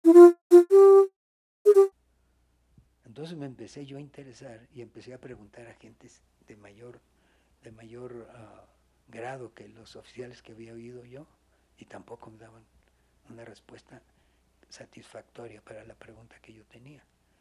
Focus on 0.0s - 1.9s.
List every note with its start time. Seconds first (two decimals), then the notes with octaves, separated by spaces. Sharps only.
0.05 E4
0.13 F4
0.51 F4
0.71 G4
1.66 G#4
1.75 G4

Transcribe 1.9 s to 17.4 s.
Entonces me empecé yo a interesar y empecé a preguntar a gentes de mayor, de mayor uh, grado que los oficiales que había oído yo y tampoco me daban una respuesta satisfactoria para la pregunta que yo tenía.